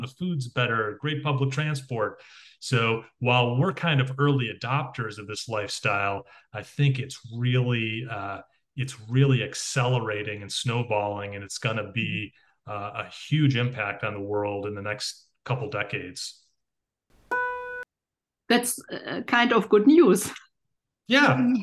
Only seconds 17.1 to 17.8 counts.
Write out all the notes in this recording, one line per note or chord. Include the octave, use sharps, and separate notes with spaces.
B4